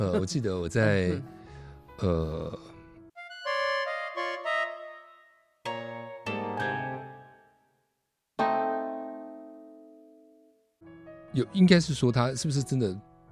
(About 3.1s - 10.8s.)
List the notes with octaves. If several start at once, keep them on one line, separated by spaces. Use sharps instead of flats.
F5
F#6
C#5 D5 C6
D#5 F5
F4 C#5 D5 C6 C#6
D#5 E5 A#5
A#2 C#5 A#5
G#2 G3 A#3 B3 A4
D2 C3 G#5 G6 G#6
A3 C4 D#4